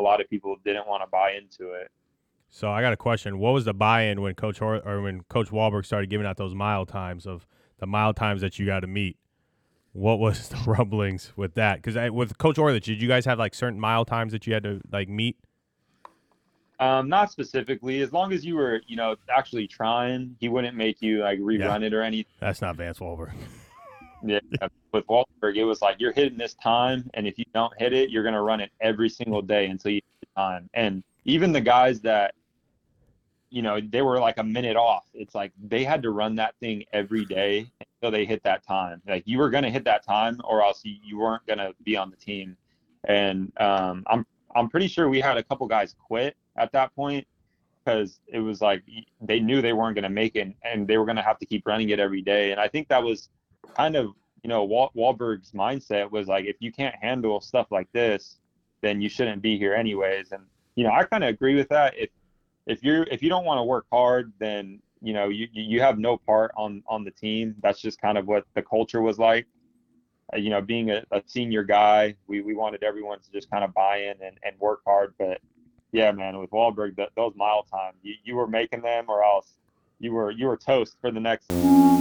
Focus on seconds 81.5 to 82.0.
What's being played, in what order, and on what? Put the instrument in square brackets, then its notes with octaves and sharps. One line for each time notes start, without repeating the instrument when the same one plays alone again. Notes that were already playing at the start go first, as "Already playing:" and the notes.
Already playing: [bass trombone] F2
[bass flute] C#4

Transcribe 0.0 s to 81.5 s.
lot of people didn't want to buy into it. So I got a question. What was the buy-in when Coach Hor- or when Coach Walberg started giving out those mile times of the mile times that you got to meet? What was the rumblings with that? Because with Coach Orlich, did you guys have like certain mile times that you had to like meet? Um, not specifically. As long as you were, you know, actually trying, he wouldn't make you like rerun yeah. it or anything. That's not Vance Walberg. Yeah, with Walberg, it was like you're hitting this time, and if you don't hit it, you're gonna run it every single day until you hit the time. And even the guys that, you know, they were like a minute off. It's like they had to run that thing every day until they hit that time. Like you were gonna hit that time, or else you, weren't gonna be on the team. And um, I'm I'm pretty sure we had a couple guys quit at that point because it was like they knew they weren't going to make it and they were going to have to keep running it every day. And I think that was kind of you know Wal- Walberg's mindset was like if you can't handle stuff like this, then you shouldn't be here anyways. And you know I kind of agree with that. If if you're if you don't want to work hard, then you know you you have no part on on the team. That's just kind of what the culture was like. uh, you know, being a, a, senior guy, we, we wanted everyone to just kind of buy in and, and work hard. But yeah, man, with Walberg, those mile times, you, you were making them or else you were you were toast for the next